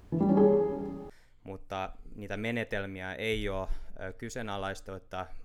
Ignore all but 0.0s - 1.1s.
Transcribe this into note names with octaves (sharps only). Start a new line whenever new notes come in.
E3
G3
C#4
G#4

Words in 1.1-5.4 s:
mutta niitä menetelmiä ei ole kyseenalaista, että